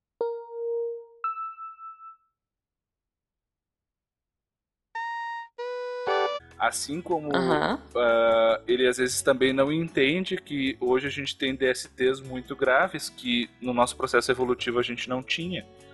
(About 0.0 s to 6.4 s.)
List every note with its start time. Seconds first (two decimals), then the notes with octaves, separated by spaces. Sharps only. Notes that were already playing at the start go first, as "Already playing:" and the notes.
0.21 A#4
1.24 E6
4.95 A#5
5.59 B4
6.07 G4 A4 D5 F#5